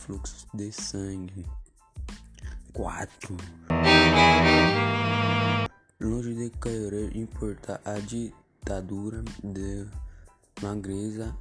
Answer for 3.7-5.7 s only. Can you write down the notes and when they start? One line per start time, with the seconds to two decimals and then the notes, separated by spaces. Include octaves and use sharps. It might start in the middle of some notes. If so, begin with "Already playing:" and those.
Already playing: E2 D#3
3.83 D#4 G4
4.14 E4 G#4
4.44 D#4 G4
4.73 G#2 E3 A#3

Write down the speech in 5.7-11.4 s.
Longe de querer importar a ditadura de magreza,